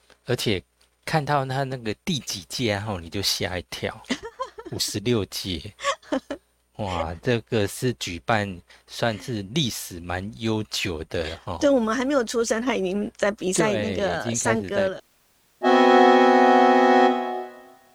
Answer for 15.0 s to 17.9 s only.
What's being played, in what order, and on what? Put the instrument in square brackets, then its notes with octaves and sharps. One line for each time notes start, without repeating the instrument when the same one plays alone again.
[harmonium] B3 C4 F#4 D#5 E5 G#5